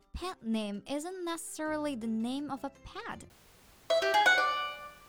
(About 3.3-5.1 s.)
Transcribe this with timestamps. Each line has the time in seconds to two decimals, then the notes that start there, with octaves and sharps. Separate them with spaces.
3.90 E5
4.02 G4
4.14 G#4
4.26 F#5
4.38 D5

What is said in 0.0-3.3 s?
Pet name isn't necessarily the name of a pet.